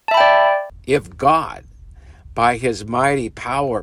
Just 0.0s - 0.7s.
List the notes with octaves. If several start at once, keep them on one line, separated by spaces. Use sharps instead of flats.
D5 E5 G5 A5 B5